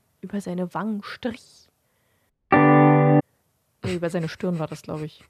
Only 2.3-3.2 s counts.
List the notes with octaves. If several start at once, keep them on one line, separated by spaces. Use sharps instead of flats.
D3 B3 D4 G4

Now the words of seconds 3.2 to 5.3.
äh, über seine Stirn war das, glaube ich.